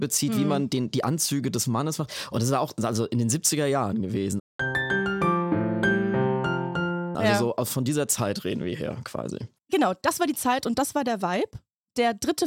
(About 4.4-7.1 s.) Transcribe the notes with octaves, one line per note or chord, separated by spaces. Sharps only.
C3 G6
A6
G3 G6
F6
F3 D6
A2
G3 G6
C3
F3 F6
F3 F6